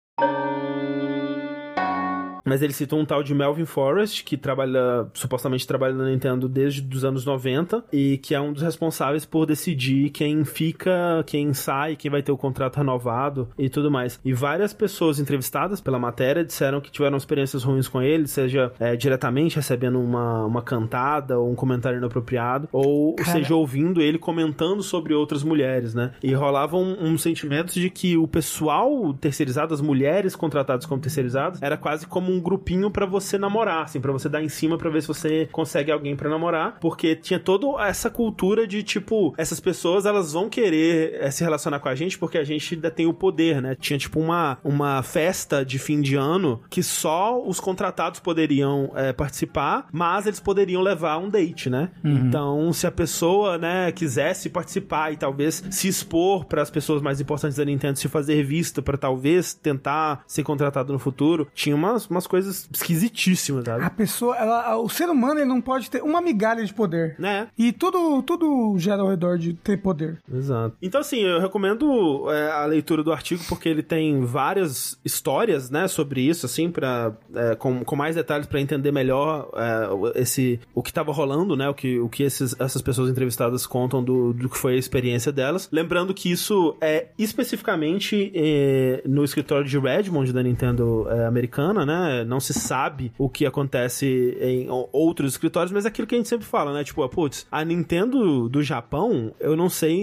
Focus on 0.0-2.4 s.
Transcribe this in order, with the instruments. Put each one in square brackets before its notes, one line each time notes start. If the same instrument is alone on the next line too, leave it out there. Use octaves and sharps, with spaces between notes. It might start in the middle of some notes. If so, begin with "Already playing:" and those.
[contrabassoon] C#3 [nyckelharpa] D4 [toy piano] C#5 A#5
[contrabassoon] F#2 [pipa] C#3 F#4 C#6 [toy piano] F#5